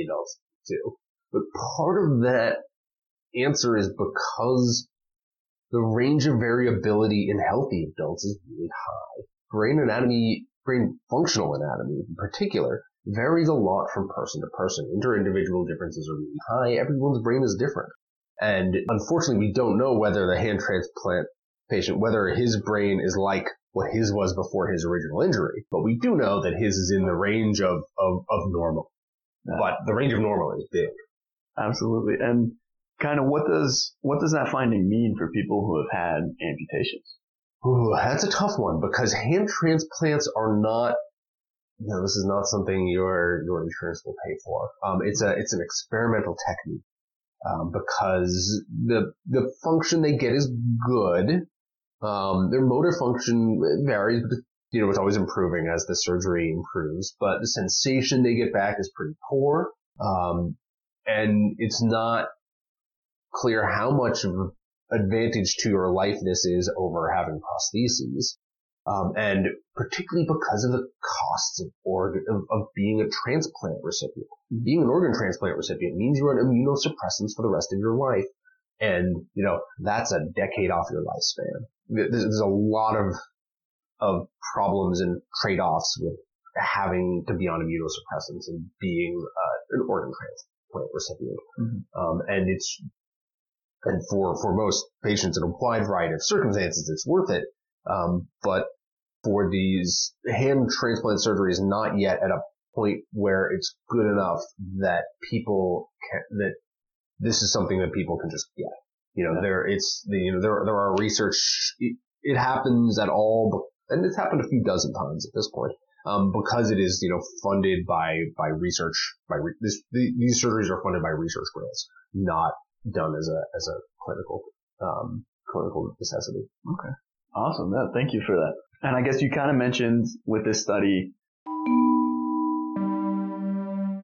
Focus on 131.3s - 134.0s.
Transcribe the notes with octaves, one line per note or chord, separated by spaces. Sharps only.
D#4 G5 B5
B3
G3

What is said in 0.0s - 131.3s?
adults do. But part of that answer is because the range of variability in healthy adults is really high brain anatomy, brain functional anatomy in particular, varies a lot from person to person. Inter-individual differences are really high. Everyone's brain is different. And unfortunately, we don't know whether the hand transplant patient, whether his brain is like what his was before his original injury. But we do know that his is in the range of, of, of normal. Yeah. But the range of normal is big. Absolutely. And kind of what does, what does that finding mean for people who have had amputations? Ooh, that's a tough one because hand transplants are not, you know, this is not something your, your insurance will pay for. Um, it's a, it's an experimental technique. Um, because the, the function they get is good. Um, their motor function varies, but you know, it's always improving as the surgery improves, but the sensation they get back is pretty poor. Um, and it's not clear how much of advantage to your life this is over having prostheses. Um, and particularly because of the costs of organ, of, of, being a transplant recipient. Being an organ transplant recipient means you're on immunosuppressants for the rest of your life. And, you know, that's a decade off your lifespan. There's, there's a lot of, of problems and trade-offs with having to be on immunosuppressants and being uh, an organ transplant recipient. Mm-hmm. Um, and it's And for, for most patients in a wide variety of circumstances, it's worth it. Um, but for these hand transplant surgeries, not yet at a point where it's good enough that people can, that this is something that people can just get. You know, there, it's the, you know, there, there are research, it, it happens at all, and it's happened a few dozen times at this point. Um, because it is, you know, funded by, by research, by re- this, the, these surgeries are funded by research grants, not done as a, as a clinical, um, clinical necessity. Okay. Awesome. No, thank you for that. And I guess you kind of mentioned with this study,